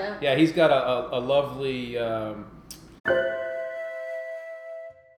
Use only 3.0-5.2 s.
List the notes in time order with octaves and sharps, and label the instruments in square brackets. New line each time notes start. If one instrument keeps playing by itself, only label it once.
[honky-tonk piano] C5 F#6 A6 [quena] E5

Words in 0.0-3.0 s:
Yeah. Yeah, he's got a, a, a lovely um,